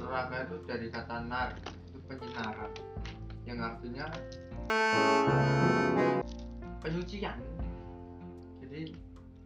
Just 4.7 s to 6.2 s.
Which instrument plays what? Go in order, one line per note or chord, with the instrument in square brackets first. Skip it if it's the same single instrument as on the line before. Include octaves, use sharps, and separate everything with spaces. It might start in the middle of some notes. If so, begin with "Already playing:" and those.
Already playing: [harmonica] A3
[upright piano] A2 G#3 C#4
[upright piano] C#2 C#3 G#3 B3 [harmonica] A3
[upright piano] F#2 F3 G#3 B3 F#4
[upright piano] C#3 F#3 C#4 F4 B4 [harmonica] G#3